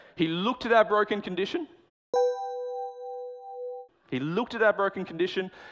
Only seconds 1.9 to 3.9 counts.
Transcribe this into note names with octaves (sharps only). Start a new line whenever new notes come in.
B4 G5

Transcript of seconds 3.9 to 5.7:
he looked at our broken condition,